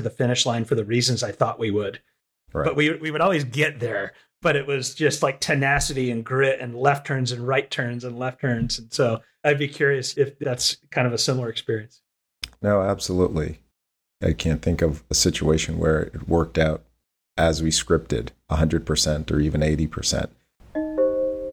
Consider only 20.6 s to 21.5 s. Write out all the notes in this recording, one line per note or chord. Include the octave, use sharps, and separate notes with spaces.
D#4 D#5
G4 C5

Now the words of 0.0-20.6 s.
the finish line for the reasons I thought we would. Right. But we we would always get there. But it was just like tenacity and grit and left turns and right turns and left turns. And so I'd be curious if that's kind of a similar experience. No, absolutely. I can't think of a situation where it worked out as we scripted 100% or even 80%.